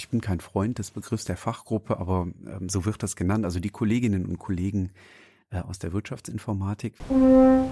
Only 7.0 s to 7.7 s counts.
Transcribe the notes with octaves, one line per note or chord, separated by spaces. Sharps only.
C4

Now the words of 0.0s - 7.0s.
ich bin kein Freund des Begriffs der Fachgruppe, aber ähm, so wird das genannt, also die Kolleginnen und Kollegen äh, aus der Wirtschaftsinformatik,